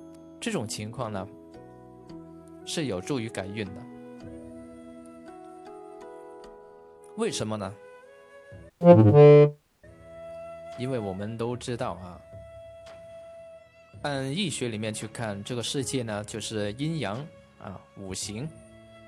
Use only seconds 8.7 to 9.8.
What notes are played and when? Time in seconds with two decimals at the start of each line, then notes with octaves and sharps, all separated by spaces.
8.83 F3
8.93 A2
9.02 G#2
9.11 D3